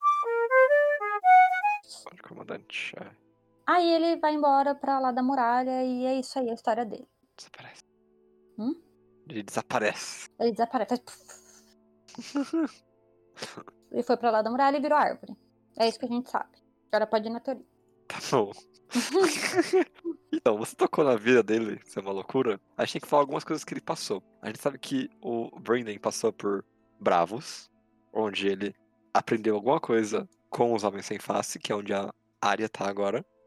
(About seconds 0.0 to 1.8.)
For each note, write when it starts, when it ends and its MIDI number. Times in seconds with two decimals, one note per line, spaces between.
0.03 0.21 86
0.24 0.44 70
0.49 0.66 72
0.68 0.95 74
0.99 1.15 68
1.23 1.46 78
1.49 1.58 78
1.63 1.74 80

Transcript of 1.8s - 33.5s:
Pode comandante. É, Aí ele vai embora pra lá da muralha e é isso aí a história dele. desaparece. Hum? Ele desaparece. Ele desaparece. Ele foi pra lá da muralha e virou árvore. É isso que a gente sabe. Agora pode ir na teoria. Tá bom. Então, você tocou na vida dele, isso é uma loucura. A gente tem que falar algumas coisas que ele passou. A gente sabe que o Brandon passou por Bravos, onde ele aprendeu alguma coisa com os Homens Sem Face, que é onde a área tá agora.